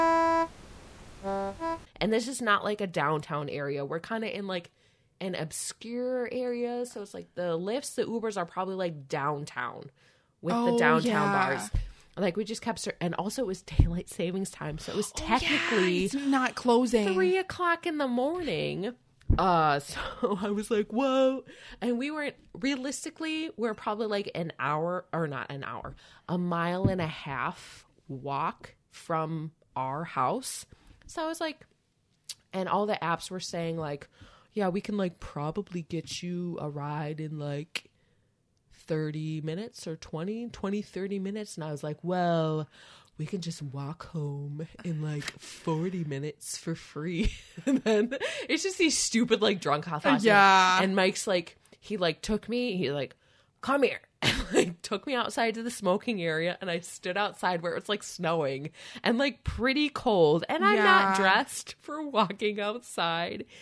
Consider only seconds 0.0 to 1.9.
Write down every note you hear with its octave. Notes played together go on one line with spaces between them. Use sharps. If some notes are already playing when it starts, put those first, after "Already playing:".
Already playing: E4
G3
E4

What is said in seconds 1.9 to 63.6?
And this is not like a downtown area. We're kind of in like an obscure area. So it's like the lifts, the Ubers are probably like downtown with the Oh, downtown yeah. bars. Like we just kept, ser- and also it was daylight savings time. So it was oh, technically Yeah, it's not closing. three o'clock in the morning. Uh, so I was like, whoa. And we weren't realistically, we're probably like an hour or not an hour, a mile and a half walk from our house. So I was like, and all the apps were saying like, yeah, we can like probably get you a ride in like 30 minutes or 20, 20, 30 minutes. And I was like, well, we can just walk home in like 40 minutes for free. and then it's just these stupid, like, drunk hot thoughts. Uh, yeah. And Mike's like, he like took me, he like, come here. And like took took me outside to the smoking area and I stood outside where it's like snowing and like pretty cold. And I'm not dressed for walking outside